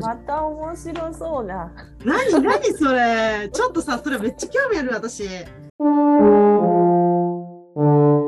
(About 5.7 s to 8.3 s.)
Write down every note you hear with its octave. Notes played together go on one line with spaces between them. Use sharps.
D4
G#3
F3
D3